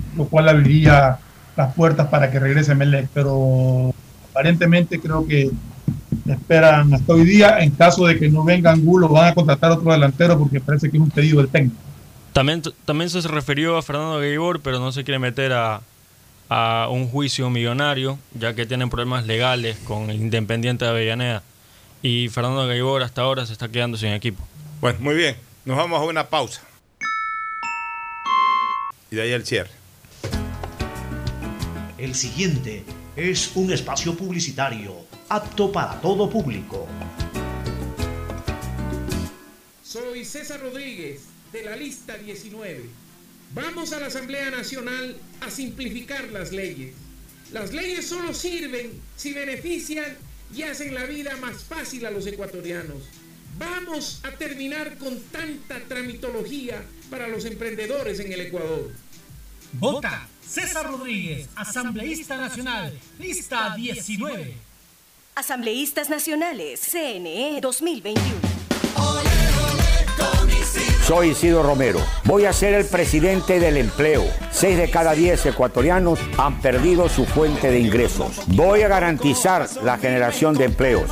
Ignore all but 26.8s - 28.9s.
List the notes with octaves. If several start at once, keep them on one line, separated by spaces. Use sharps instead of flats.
E6 A6 C#7
A#5 E7
C6 C#6